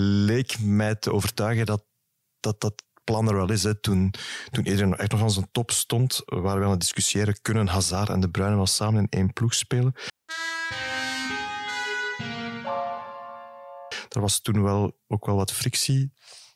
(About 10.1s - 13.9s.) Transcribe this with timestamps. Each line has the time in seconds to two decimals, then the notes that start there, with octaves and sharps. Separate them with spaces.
10.30 E4
10.71 C4 D#4
11.30 G#4
11.68 B4
12.20 A#3
12.64 C#5 F5 A5 C6 D6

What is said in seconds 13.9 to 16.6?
Er was toen wel, ook wel wat frictie